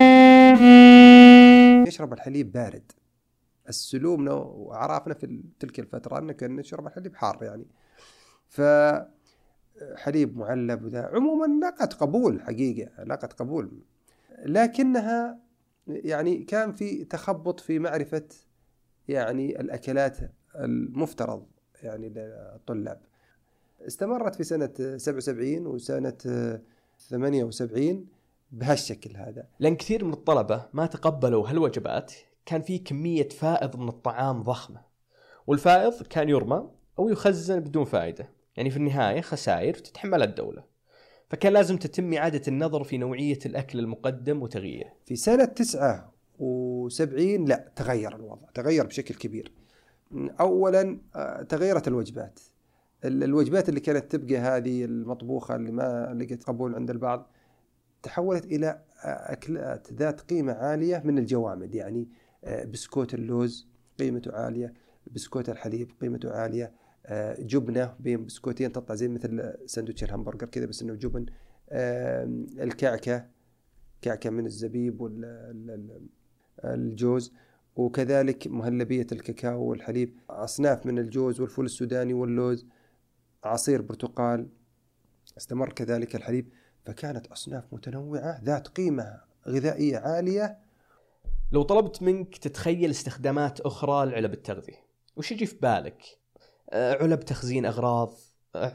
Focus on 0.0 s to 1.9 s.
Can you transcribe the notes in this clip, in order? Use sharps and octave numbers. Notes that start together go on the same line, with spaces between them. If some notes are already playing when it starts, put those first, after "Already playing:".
Already playing: C4
B3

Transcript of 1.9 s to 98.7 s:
يشرب الحليب بارد. السلومنا وعرفنا في تلك الفترة أن كنا نشرب الحليب حار يعني. ف حليب معلب وذا عموما لقت قبول حقيقة لقت قبول. لكنها يعني كان في تخبط في معرفة يعني الأكلات المفترض يعني للطلاب. استمرت في سنة 77 وسنة 78 بهالشكل هذا. لأن كثير من الطلبة ما تقبلوا هالوجبات كان في كمية فائض من الطعام ضخمة. والفائض كان يرمى أو يخزن بدون فائدة. يعني في النهاية خسائر تتحملها الدولة. فكان لازم تتم إعادة النظر في نوعية الأكل المقدم وتغييره في سنة 79 لا تغير الوضع تغير بشكل كبير. أولا آه، تغيرت الوجبات. الوجبات اللي كانت تبقى هذه المطبوخة اللي ما لقت قبول عند البعض تحولت إلى أكلات ذات قيمة عالية من الجوامد يعني آه، بسكوت اللوز قيمته عالية بسكوت الحليب قيمته عالية آه، جبنة بين بسكوتين تطلع زي مثل سندوتش الهمبرجر كذا بس إنه جبن. الكعكة كعكة من الزبيب والجوز وكذلك مهلبية الكاكاو والحليب. أصناف من الجوز والفول السوداني واللوز عصير برتقال استمر كذلك الحليب. فكانت أصناف متنوعة ذات قيمة غذائية عالية. لو طلبت منك تتخيل استخدامات أخرى لعلب التغذية وش يجي في بالك؟ آه، علب تخزين أغراض آه،